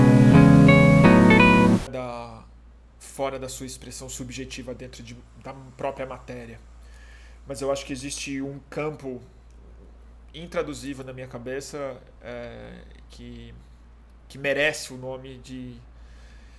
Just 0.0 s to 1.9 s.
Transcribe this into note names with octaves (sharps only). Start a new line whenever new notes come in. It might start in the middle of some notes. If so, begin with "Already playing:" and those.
Already playing: C#2 B2 G#3 C#4 B4
E2 C#3 G#3 C#4
C#5
A2 F#3 B3 D#4
A4
B4